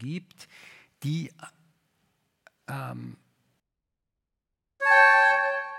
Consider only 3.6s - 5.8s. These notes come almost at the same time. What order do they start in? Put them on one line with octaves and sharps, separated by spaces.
C#5 A5 G5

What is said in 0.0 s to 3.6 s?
gibt, die, ähm,